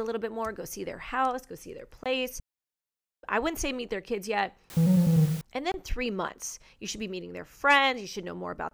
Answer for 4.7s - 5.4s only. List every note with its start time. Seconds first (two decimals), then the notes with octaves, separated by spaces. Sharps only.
4.77 E3
4.86 F#3
4.97 F3
5.07 E3
5.16 D#3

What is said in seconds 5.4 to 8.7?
And then 3 months, you should be meeting their friends, you should know more about